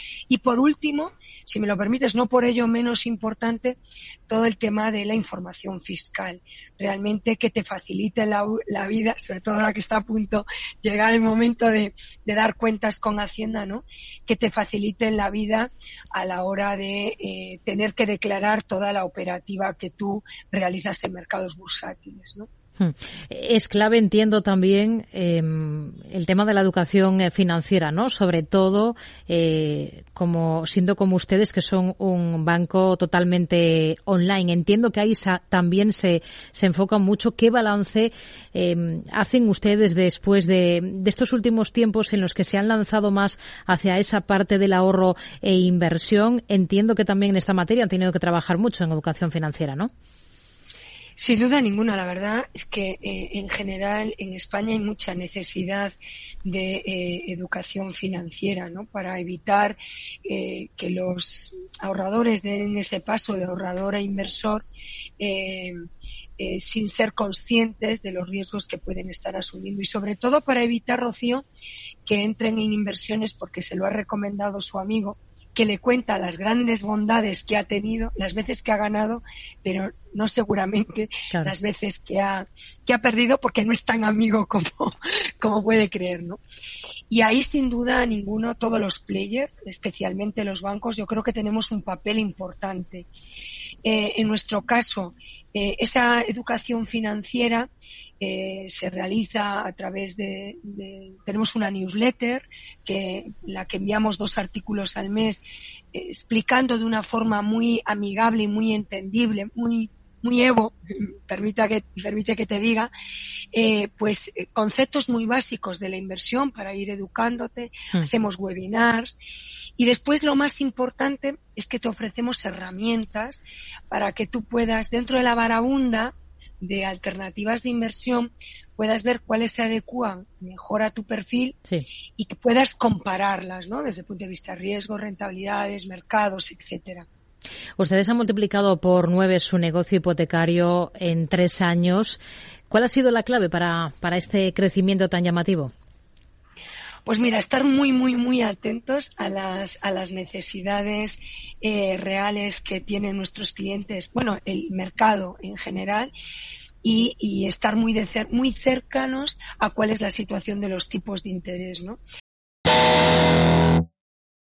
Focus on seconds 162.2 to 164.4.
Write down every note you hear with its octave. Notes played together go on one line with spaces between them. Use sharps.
E2 B4 D#5 A5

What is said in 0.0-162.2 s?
Y por último, si me lo permites, no por ello menos importante, todo el tema de la información fiscal. Realmente que te facilite la, la vida, sobre todo ahora que está a punto llegar el momento de, de dar cuenta con Hacienda, ¿no? Que te faciliten la vida a la hora de eh, tener que declarar toda la operativa que tú realizas en mercados bursátiles, ¿no? Hmm. Es clave, entiendo también, em, el tema de la educación eh, financiera, ¿no? Sobre todo, eh, como siendo como ustedes que son un banco totalmente online. Entiendo que ahí también se, se enfoca mucho. ¿Qué balance em, hacen ustedes después de, de estos últimos tiempos en los que se han lanzado más hacia esa parte del ahorro e inversión? Entiendo que también en esta materia han tenido que trabajar mucho en educación financiera, ¿no? Sin duda ninguna, la verdad es que eh, en general en España hay mucha necesidad de eh, educación financiera, ¿no? Para evitar eh, que los ahorradores den ese paso de ahorrador a inversor sin ser conscientes de los riesgos que pueden estar asumiendo y sobre todo para evitar, Rocío, que entren en inversiones porque se lo ha recomendado su amigo que le cuenta las grandes bondades que ha tenido, las veces que ha ganado, pero no seguramente las veces que ha, que ha perdido porque no es tan amigo como, como puede creer, ¿no? Y ahí sin duda ninguno, todos los players, especialmente los bancos, yo creo que tenemos un papel importante. Eh, en nuestro caso, eh, esa educación financiera eh, se realiza a través de, tenemos una newsletter que la que enviamos dos artículos al mes explicando de una forma muy amigable y muy entendible, muy muy Evo, permita que, permite que te diga, eh, pues conceptos muy básicos de la inversión para ir educándote, hmm. hacemos webinars y después lo más importante es que te ofrecemos herramientas para que tú puedas, dentro de la barabunda de alternativas de inversión, puedas ver cuáles se adecúan mejor a tu perfil y que puedas compararlas, ¿no? Desde el punto de vista de riesgo, rentabilidades, mercados, etcétera. Ustedes han multiplicado por nueve su negocio hipotecario en tres años. ¿Cuál ha sido la clave para, para este crecimiento tan llamativo? Pues mira, estar muy, muy, muy atentos a las, a las necesidades eh, reales que tienen nuestros clientes, bueno, el mercado en general. Y, y, estar muy, de muy cercanos a cuál es la situación de los tipos de interés. ¿no?